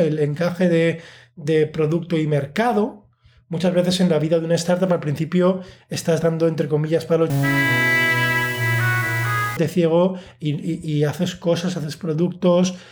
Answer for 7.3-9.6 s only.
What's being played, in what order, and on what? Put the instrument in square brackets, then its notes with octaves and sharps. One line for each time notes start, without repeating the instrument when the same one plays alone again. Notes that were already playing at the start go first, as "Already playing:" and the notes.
Already playing: [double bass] C#3
[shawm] E4
[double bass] B2
B2
[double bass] A#2 [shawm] E4
[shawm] F#4
[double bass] A#2 [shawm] E4
[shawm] G#4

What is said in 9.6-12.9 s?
de ciego y, haces cosas, haces productos,